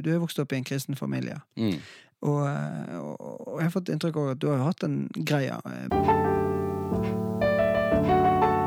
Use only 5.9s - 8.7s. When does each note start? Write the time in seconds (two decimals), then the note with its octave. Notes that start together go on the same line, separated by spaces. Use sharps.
5.91 F#2 D3 A3 G4 G5
6.08 A4 A5
6.24 G4 G5
6.91 A2 F#3 A3
7.41 D5
7.59 E5
7.74 D5
7.91 F#2 D3 F#3 A3 E5
8.08 F#4 F#5
8.24 F#4 F#5
8.42 A4 A5